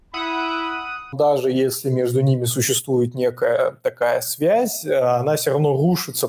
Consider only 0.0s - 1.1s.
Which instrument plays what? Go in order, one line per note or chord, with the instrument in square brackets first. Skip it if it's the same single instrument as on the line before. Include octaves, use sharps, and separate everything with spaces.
[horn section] E4 B5 [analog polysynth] F#5 D#6